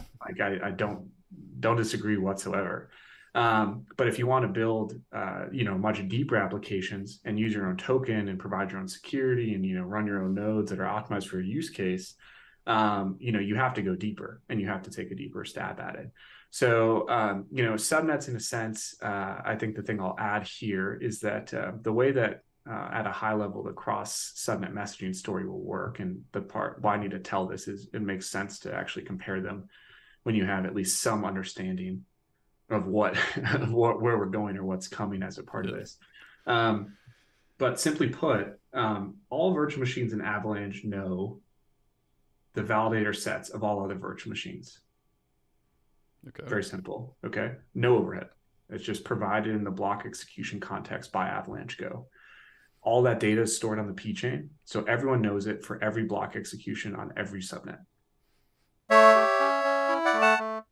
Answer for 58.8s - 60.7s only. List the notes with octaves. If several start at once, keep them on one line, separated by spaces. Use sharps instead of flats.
A3 C#5 E5
G4
C#4
C#4
E4
D5 F#5
A3
F#5 A5
A3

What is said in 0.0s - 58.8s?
Yeah. Like I, I don't don't disagree whatsoever. Um, but if you want to build, uh, you know, much deeper applications and use your own token and provide your own security and you know run your own nodes that are optimized for your use case, um, you know, you have to go deeper and you have to take a deeper stab at it. So, um, you know, subnets in a sense, uh, I think the thing I'll add here is that uh, the way that uh, at a high level the cross subnet messaging story will work, and the part why I need to tell this is it makes sense to actually compare them when you have at least some understanding of what of what where we're going or what's coming as a part yeah. of this. Um, but simply put, um, all virtual machines in Avalanche know the validator sets of all other virtual machines. Okay. Very simple. Okay. No overhead. It's just provided in the block execution context by Avalanche Go. All that data is stored on the P chain. So everyone knows it for every block execution on every subnet